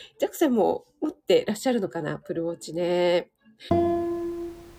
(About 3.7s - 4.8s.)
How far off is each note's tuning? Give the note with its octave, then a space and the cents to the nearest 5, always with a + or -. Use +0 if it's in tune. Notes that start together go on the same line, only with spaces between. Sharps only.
F4 -35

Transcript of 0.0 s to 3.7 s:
ジャクさんも持ってらっしゃるのかなプルウォッチね。